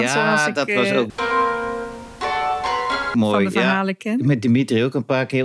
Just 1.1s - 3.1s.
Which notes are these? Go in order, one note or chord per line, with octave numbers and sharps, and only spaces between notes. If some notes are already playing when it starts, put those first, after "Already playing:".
A#3 C4 A#4 B4
F#4 A4 B4 D5
B4 C#5 A#5 C6
C#4 G#4 F6